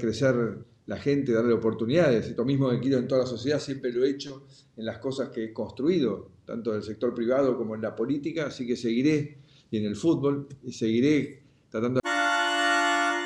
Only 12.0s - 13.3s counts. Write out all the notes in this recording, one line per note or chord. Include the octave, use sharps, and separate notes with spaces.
D4 F4 A5 A#5 C#6 F#6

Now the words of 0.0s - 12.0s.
crecer la gente, darle oportunidades. Esto mismo que quiero en toda la sociedad, siempre lo he hecho en las cosas que he construido, tanto en el sector privado como en la política, así que seguiré, y en el fútbol, seguiré tratando